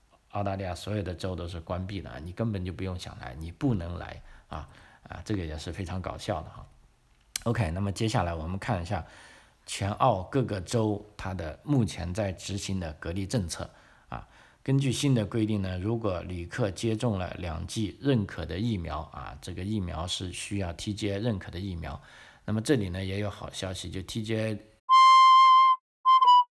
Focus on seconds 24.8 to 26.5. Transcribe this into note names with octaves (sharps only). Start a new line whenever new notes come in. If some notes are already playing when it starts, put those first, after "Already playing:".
C6
C6
C6
B5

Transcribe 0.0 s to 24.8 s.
澳大利亚所有的州都是关闭的，你根本就不用想来，你不能来啊啊，这个也是非常搞笑的哈。OK，那么接下来我们看一下 全澳各个州它的目前在执行的隔离政策啊。根据新的规定呢，如果旅客接种了两剂认可的疫苗啊，这个疫苗是需要 TGA 认可的疫苗。那么这里呢也有好消息，就 TGA